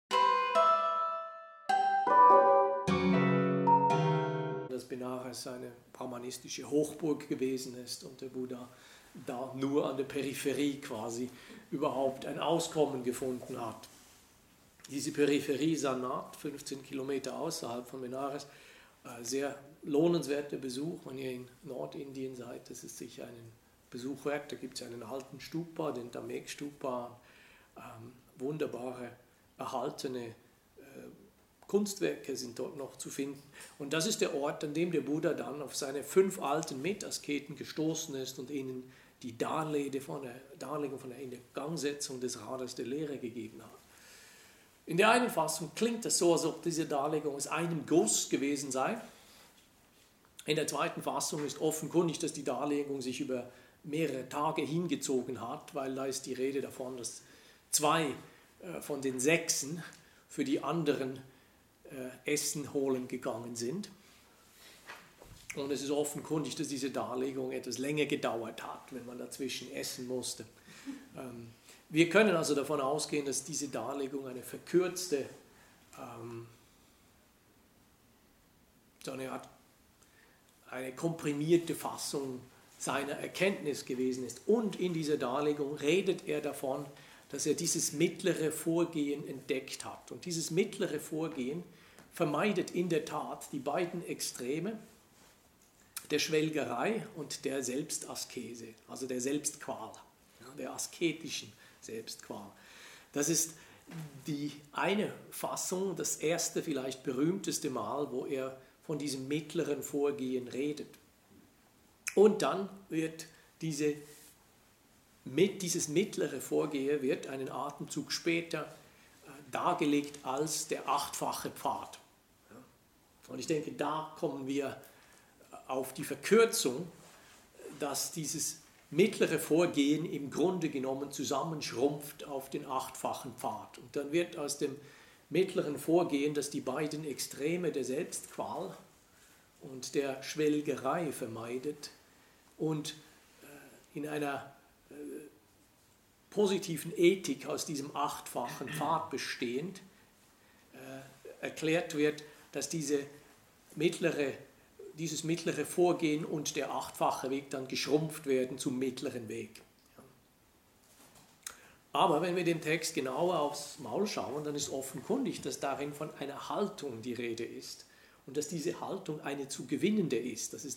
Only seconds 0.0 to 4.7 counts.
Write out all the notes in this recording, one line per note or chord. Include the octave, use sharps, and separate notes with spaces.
B4 C5
D5 E5
G5
B4 D5
G4 C#5 B5
F#3 C#4 C5 C#6 D6
C#3 B4 E5
A#5
D#3 A3 G4 F5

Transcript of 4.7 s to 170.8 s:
dass Benares eine brahmanistische Hochburg gewesen ist und der Buddha da nur an der Peripherie quasi überhaupt ein Auskommen gefunden hat. Diese Peripherie Sanat, 15 Kilometer außerhalb von Benares, äh, sehr lohnenswerter Besuch, wenn ihr in Nordindien seid, das ist sicher einen Besuch wert. Da gibt es einen alten Stupa, den Damek Stupa, ähm, wunderbare, erhaltene äh, Kunstwerke sind dort noch zu finden. Und das ist der Ort, an dem der Buddha dann auf seine fünf alten Metasketen gestoßen ist und ihnen die Darlege von der, Darlegung von der Gangsetzung des Rades der Lehre gegeben hat. In der einen Fassung klingt es so, als ob diese Darlegung aus einem Guss gewesen sei. In der zweiten Fassung ist offenkundig, dass die Darlegung sich über mehrere Tage hingezogen hat, weil da ist die Rede davon, dass zwei äh, von den Sechsen für die anderen äh, Essen holen gegangen sind. Und es ist offenkundig, dass diese Darlegung etwas länger gedauert hat, wenn man dazwischen essen musste. Ähm, wir können also davon ausgehen, dass diese Darlegung eine verkürzte, ähm, so eine Art, eine komprimierte Fassung seiner Erkenntnis gewesen ist. Und in dieser Darlegung redet er davon, dass er dieses mittlere Vorgehen entdeckt hat. Und dieses mittlere Vorgehen vermeidet in der Tat die beiden Extreme der Schwelgerei und der Selbstaskese, also der Selbstqual, der asketischen Selbstqual. Das ist die eine Fassung, das erste, vielleicht berühmteste Mal, wo er von diesem mittleren Vorgehen redet. Und dann wird diese, mit, dieses mittlere Vorgehen wird einen Atemzug später äh, dargelegt als der achtfache Pfad. Und ich denke, da kommen wir auf die Verkürzung, dass dieses mittlere Vorgehen im Grunde genommen zusammenschrumpft auf den achtfachen Pfad. Und dann wird aus dem mittleren Vorgehen, das die beiden Extreme der Selbstqual und der Schwelgerei vermeidet und äh, in einer äh, positiven Ethik aus diesem achtfachen Pfad bestehend äh, erklärt wird, dass diese mittlere dieses mittlere Vorgehen und der achtfache Weg dann geschrumpft werden zum mittleren Weg. Aber wenn wir den Text genauer aufs Maul schauen, dann ist offenkundig, dass darin von einer Haltung die Rede ist und dass diese Haltung eine zu gewinnende ist. Das ist